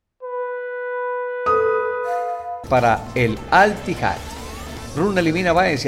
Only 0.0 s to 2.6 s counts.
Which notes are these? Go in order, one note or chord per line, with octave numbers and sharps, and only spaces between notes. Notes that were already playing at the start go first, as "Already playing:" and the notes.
B4
A4 D#6
F5